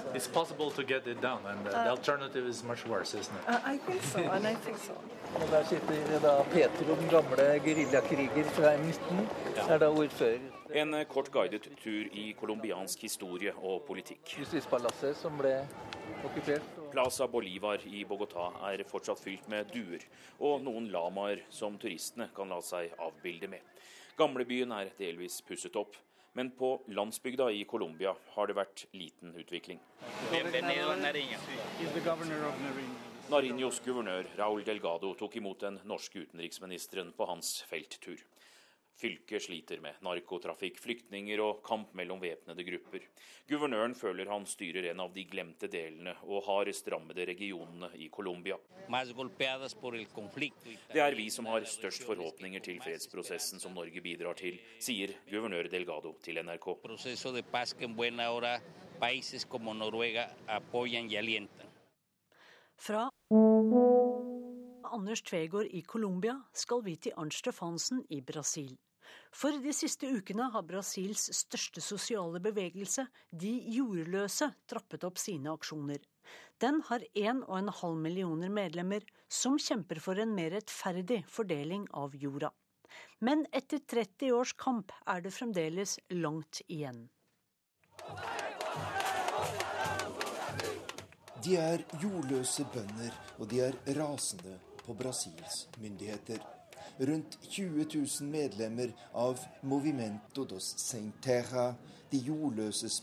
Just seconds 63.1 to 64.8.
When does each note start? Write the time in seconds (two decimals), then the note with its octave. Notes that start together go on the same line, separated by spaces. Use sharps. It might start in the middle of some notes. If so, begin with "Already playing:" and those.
63.31 A3
63.72 B3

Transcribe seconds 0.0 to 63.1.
it's possible to get it done, and the alternative is much worse, isn't it? I think so, and I think so. Og der sitter da Petro, den gamle geriljakriger fra M19, er da ordfører. En kort guidet tur i colombiansk historie og politikk. Justispalasset som ble okkupert. Plaza Bolivar i Bogotá er fortsatt fylt med duer og noen lamaer som turistene kan la seg avbilde med. Gamlebyen er delvis pusset opp, men på landsbygda i Colombia har det vært liten utvikling. Nariños guvernør Raúl Delgado tok imot den norske utenriksministeren på hans felttur. Fylket sliter med narkotrafikk, flyktninger og kamp mellom væpnede grupper. Guvernøren føler han styrer en av de glemte delene og hardest rammede regionene i Colombia. Det er vi som har størst forhåpninger til fredsprosessen som Norge bidrar til, sier guvernør Delgado til NRK. Fra